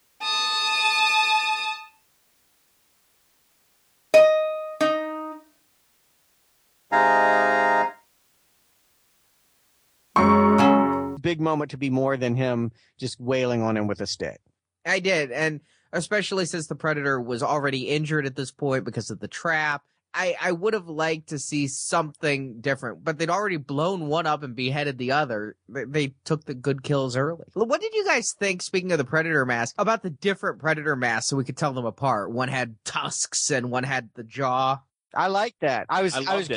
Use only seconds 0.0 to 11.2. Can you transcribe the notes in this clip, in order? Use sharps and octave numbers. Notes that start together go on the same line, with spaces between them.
A5 D#6
D#5
D#4
C3 G#3 D#4 F5 G#5 A#5
F#2 G#3 C4 C#6
C#3 F#3 C#4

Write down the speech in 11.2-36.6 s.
big moment to be more than him just wailing on him with a stick. I did, and especially since the predator was already injured at this point because of the trap. I, I would have liked to see something different, but they'd already blown one up and beheaded the other. They, they took the good kills early. What did you guys think, speaking of the predator mask, about the different predator masks so we could tell them apart? One had tusks and one had the jaw. I like that. I was I I, was it.